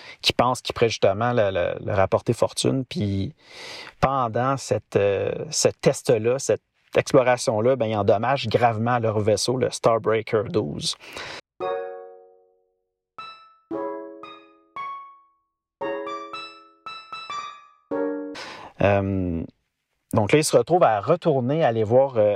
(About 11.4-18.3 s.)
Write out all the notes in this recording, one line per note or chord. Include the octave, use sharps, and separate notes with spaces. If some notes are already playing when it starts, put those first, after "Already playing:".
F#4 A#4 C#5 D#6
E6
E4 G#4 C#5
D#6
C#6
E4 G#4 C#5 A#5
D6
E6
E6
E6
D6
D#6
D4 G4 A#4 C#5